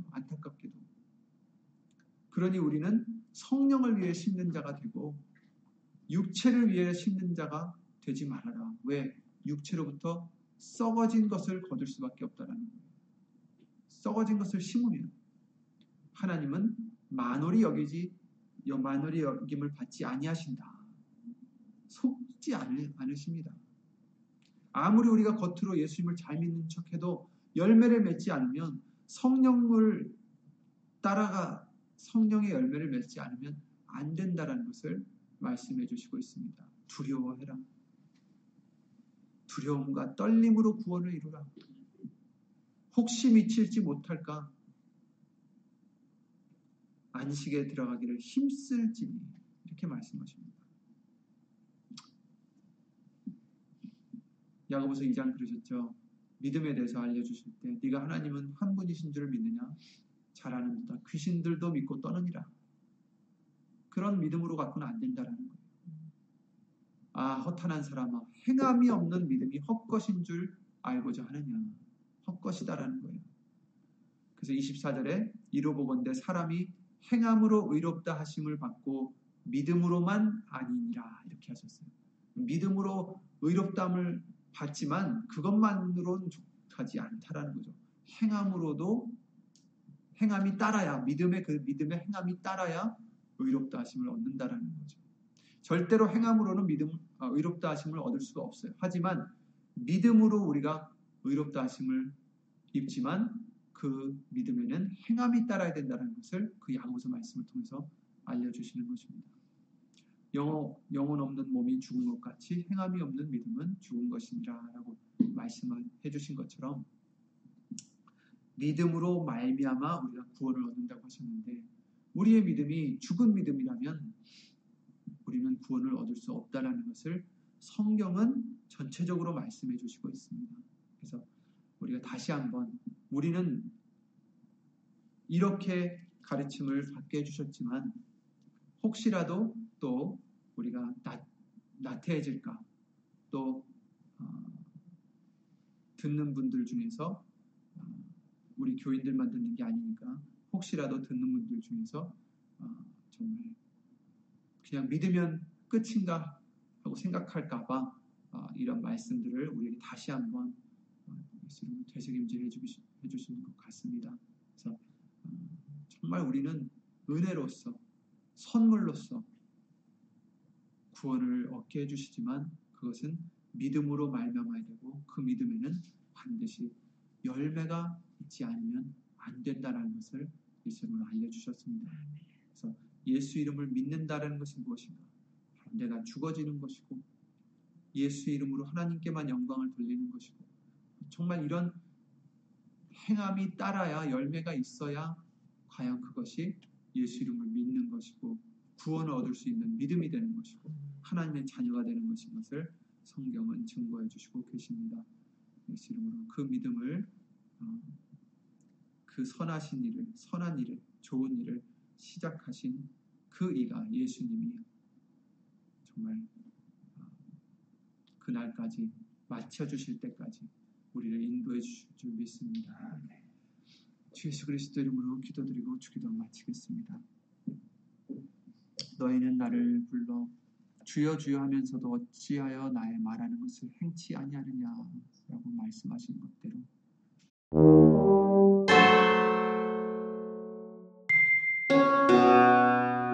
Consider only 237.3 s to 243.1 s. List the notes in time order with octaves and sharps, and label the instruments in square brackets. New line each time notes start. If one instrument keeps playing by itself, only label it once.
[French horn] D#2
G3
[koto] F#3 A3 A4 C5
[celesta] C7
[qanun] C#4
B2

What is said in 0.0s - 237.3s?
안타깝게도. 그러니 우리는 성령을 위해 심는 자가 되고 육체를 위해 심는 자가 되지 말아라. 왜? 육체로부터 썩어진 것을 거둘 수밖에 없다라는 거예요. 썩어진 것을 심으면 하나님은 만월이 여기지 만월이 여김을 받지 아니하신다. 속지 않으, 않으십니다. 아무리 우리가 겉으로 예수님을 잘 믿는 척해도 열매를 맺지 않으면 성령을 따라가 성령의 열매를 맺지 않으면 안 된다라는 것을 말씀해 주시고 있습니다. 두려워해라. 두려움과 떨림으로 구원을 이루라. 혹시 미칠지 못할까? 안식에 들어가기를 힘쓸지니 이렇게 말씀하십니다. 야고보서 2장 그러셨죠. 믿음에 대해서 알려주실 때 네가 하나님은 한 분이신 줄 믿느냐? 잘 아는도다. 귀신들도 믿고 떠느니라. 그런 믿음으로 갖고는 안 된다라는 거예요. 아 허탄한 사람아 행함이 없는 믿음이 헛것인 줄 알고자 하느냐. 헛것이다라는 거예요. 그래서 24절에 이로 보건대 사람이 행함으로 의롭다 하심을 받고 믿음으로만 아니니라 이렇게 하셨어요. 믿음으로 의롭담을 받지만 그것만으로는 족하지 않다라는 거죠. 행함으로도 행함이 따라야 믿음의 그 믿음의 행함이 따라야 의롭다 하심을 얻는다라는 거죠. 절대로 행함으로는 믿음 아, 의롭다 하심을 얻을 수가 없어요. 하지만 믿음으로 우리가 의롭다 하심을 입지만 그 믿음에는 행함이 따라야 된다는 것을 그 야고보서 말씀을 통해서 알려주시는 것입니다. 영어, 영혼 없는 몸이 죽은 것 같이 행함이 없는 믿음은 죽은 것이니라라고 말씀을 해주신 것처럼 믿음으로 말미암아 우리가 구원을 얻는다고 하셨는데 우리의 믿음이 죽은 믿음이라면 우리는 구원을 얻을 수 없다라는 것을 성경은 전체적으로 말씀해 주시고 있습니다. 그래서 우리가 다시 한번 우리는 이렇게 가르침을 받게 해주셨지만 혹시라도 또 우리가 나, 나태해질까 또 어, 듣는 분들 중에서 어, 우리 교인들만 듣는 게 아니니까 혹시라도 듣는 분들 중에서 어, 정말 그냥 믿으면 끝인가 하고 생각할까봐 어, 이런 말씀들을 우리에게 다시 한번 예수님 되새김질 해주시는 것 같습니다. 그래서 정말 우리는 은혜로서 선물로서 구원을 얻게 해주시지만 그것은 믿음으로 말미암아야 되고 그 믿음에는 반드시 열매가 있지 않으면 안 된다는 것을 예수님은 알려주셨습니다. 그래서 예수 이름을 믿는다는 것이 무엇인가? 바로 내가 죽어지는 것이고 예수 이름으로 하나님께만 영광을 돌리는 것이고 정말 이런 행함이 따라야 열매가 있어야 과연 그것이 예수 이름을 믿는 것이고 구원을 얻을 수 있는 믿음이 되는 것이고 하나님의 자녀가 되는 것인 것을 성경은 증거해 주시고 계십니다. 예수 이름으로 그 믿음을 어, 그 선하신 일을 선한 일을 좋은 일을 시작하신 그 이가 예수님이 정말 어, 그날까지 마쳐 주실 때까지 우리를 인도해 주실 줄 믿습니다. 주 예수 그리스도 이름으로 기도드리고 주기도 마치겠습니다. 너희는 나를 불러 주여 주여 하면서도 어찌하여 나의 말하는 것을 행치 아니하느냐라고 말씀하신 것대로